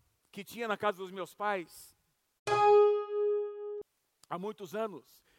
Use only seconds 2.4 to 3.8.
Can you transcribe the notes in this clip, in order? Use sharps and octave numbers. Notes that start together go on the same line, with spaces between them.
G#4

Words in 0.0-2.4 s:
que tinha na casa dos meus pais